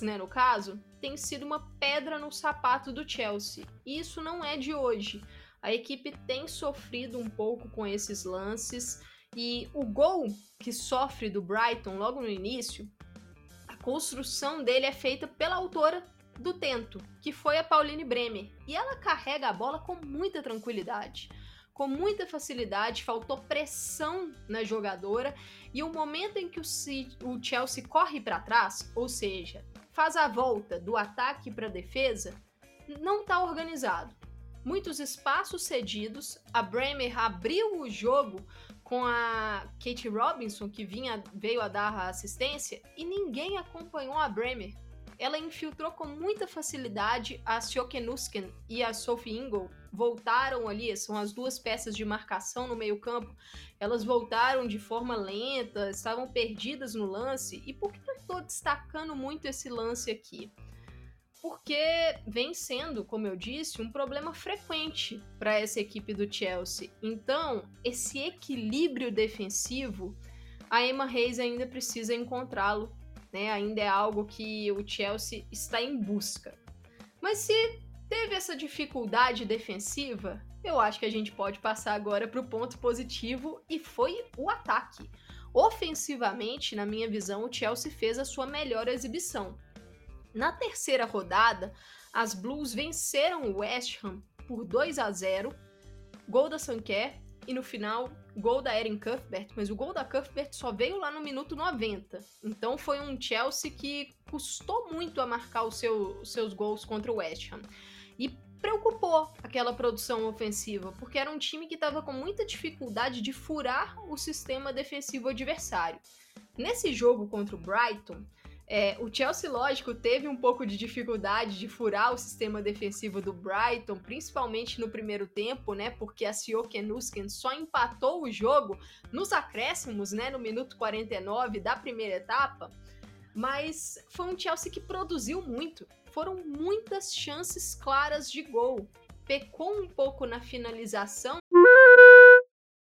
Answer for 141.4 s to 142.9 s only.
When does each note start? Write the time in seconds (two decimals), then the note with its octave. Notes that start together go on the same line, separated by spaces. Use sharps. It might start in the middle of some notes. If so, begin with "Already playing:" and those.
141.54 F4
141.65 B4
141.75 C5
141.86 B4
141.97 B4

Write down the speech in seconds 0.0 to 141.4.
né, no caso, tem sido uma pedra no sapato do Chelsea. E isso não é de hoje. A equipe tem sofrido um pouco com esses lances. E o gol que sofre do Brighton logo no início, a construção dele é feita pela autora do tento, que foi a Pauline Bremer. E ela carrega a bola com muita tranquilidade, com muita facilidade, faltou pressão na jogadora e o momento em que o Chelsea corre para trás, ou seja, faz a volta do ataque para a defesa, não está organizado. Muitos espaços cedidos, a Bremer abriu o jogo com a Kate Robinson, que vinha, veio a dar a assistência, e ninguém acompanhou a Bremer. Ela infiltrou com muita facilidade a Sjoke Nusken e a Sophie Ingle. Voltaram ali, são as duas peças de marcação no meio-campo. Elas voltaram de forma lenta, estavam perdidas no lance. E por que eu estou destacando muito esse lance aqui? Porque vem sendo, como eu disse, um problema frequente para essa equipe do Chelsea. Então, esse equilíbrio defensivo, a Emma Reis ainda precisa encontrá-lo, né? Ainda é algo que o Chelsea está em busca. Mas se teve essa dificuldade defensiva, eu acho que a gente pode passar agora para o ponto positivo e foi o ataque. Ofensivamente, na minha visão, o Chelsea fez a sua melhor exibição. Na terceira rodada, as Blues venceram o West Ham por 2 a 0, gol da Sanquer e no final gol da Erin Cuthbert, mas o gol da Cuthbert só veio lá no minuto 90. Então foi um Chelsea que custou muito a marcar os seu, seus gols contra o West Ham. E preocupou aquela produção ofensiva, porque era um time que estava com muita dificuldade de furar o sistema defensivo adversário. Nesse jogo contra o Brighton, é, o Chelsea, lógico, teve um pouco de dificuldade de furar o sistema defensivo do Brighton, principalmente no primeiro tempo, né? Porque a Sioke Nusken só empatou o jogo nos acréscimos, né? No minuto 49 da primeira etapa. Mas foi um Chelsea que produziu muito. Foram muitas chances claras de gol. Pecou um pouco na finalização,